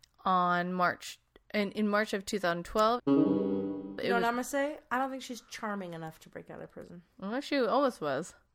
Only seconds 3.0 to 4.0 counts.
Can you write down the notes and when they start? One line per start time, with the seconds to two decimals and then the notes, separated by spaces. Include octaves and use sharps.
3.07 C#3
3.16 D#3
3.25 G2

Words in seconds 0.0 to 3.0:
on March in, in March of 2012.